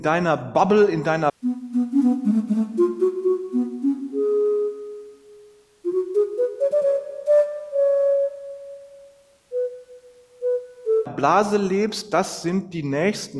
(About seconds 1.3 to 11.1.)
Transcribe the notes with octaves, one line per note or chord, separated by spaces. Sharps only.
B3
B3
C#4
B3
G#3
A3
G#3
A3
F4
F#4
F#4
B3
C#4
G#4
F4
F#4
G#4
B4
C#5
D5
C#5
D5
C#5
B4
B4
A4